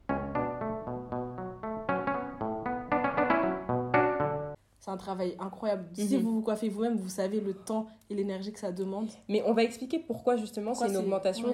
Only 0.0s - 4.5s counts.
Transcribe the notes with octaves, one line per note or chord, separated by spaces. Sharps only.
C#2 C#4
B2 D4
A3
B2
B2
F#3
A3
F#3 C#4
C#4
B3
A2
B3
B3 D4
C#4
B3 D4
C#4 E4
F#3
B2
C#4 D4 F#4
D3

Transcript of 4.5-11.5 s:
c'est un travail incroyable. Si Mhm. vous vous coiffez vous-même, vous savez le temps et l'énergie que ça demande. Mais on va expliquer pourquoi justement c'est une augmentation ouais.